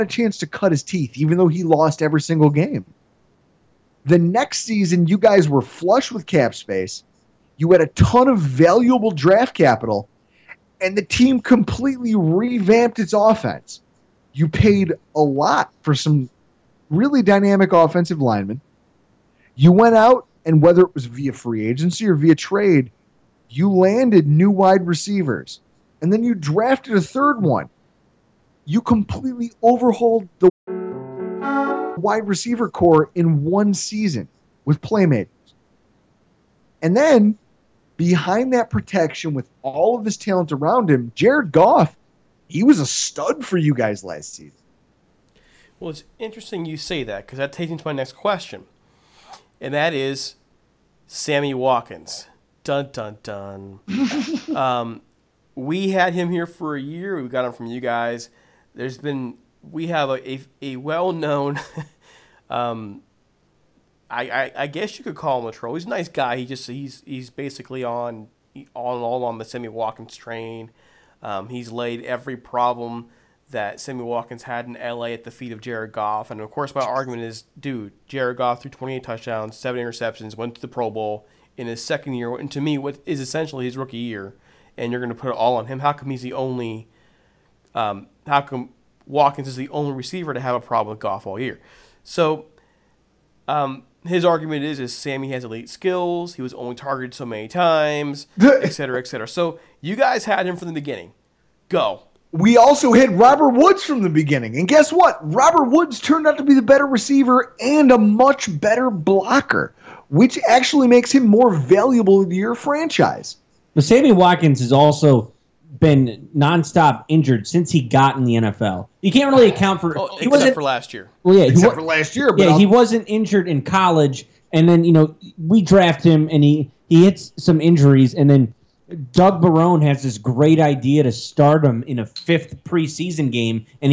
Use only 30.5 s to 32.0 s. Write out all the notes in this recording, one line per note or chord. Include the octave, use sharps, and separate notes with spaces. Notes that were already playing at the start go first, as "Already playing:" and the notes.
F#3 A3
C3
F#3 A3
A3 C#4
D#4 F#4 A4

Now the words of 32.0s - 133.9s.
wide receiver corps in one season with playmakers. And then behind that protection with all of this talent around him, Jared Goff, he was a stud for you guys last season. Well, it's interesting you say that because that takes me to my next question, and that is Sammy Watkins. Dun dun dun. um, we had him here for a year. We got him from you guys. There's been we have a a, a well known. um, I, I I guess you could call him a troll. He's a nice guy. He just he's he's basically on on all on the Sammy Watkins train. Um, he's laid every problem that Sammy Watkins had in LA at the feet of Jared Goff. And of course, my argument is, dude, Jared Goff threw 28 touchdowns, seven interceptions, went to the Pro Bowl in his second year, and to me, what is essentially his rookie year. And you're going to put it all on him. How come he's the only? Um, how come Watkins is the only receiver to have a problem with Goff all year? So, um, his argument is, is Sammy has elite skills. He was only targeted so many times, et cetera, et cetera. So you guys had him from the beginning. Go. We also had Robert Woods from the beginning. And guess what? Robert Woods turned out to be the better receiver and a much better blocker, which actually makes him more valuable to your franchise. But Sammy Watkins has also been nonstop injured since he got in the NFL. You can't really account for. Oh, he except wasn't for last year. Well, yeah, he Except wa- for last year. But yeah, I'll- he wasn't injured in college, and then you know we draft him, and he he hits some injuries, and then Doug Marrone has this great idea to start him in a fifth preseason game, and